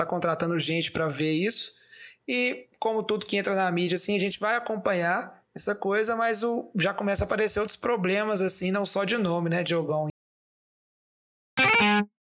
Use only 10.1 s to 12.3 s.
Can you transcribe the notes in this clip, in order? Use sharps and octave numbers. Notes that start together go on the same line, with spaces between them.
C4
G4
A4
A#4
G#3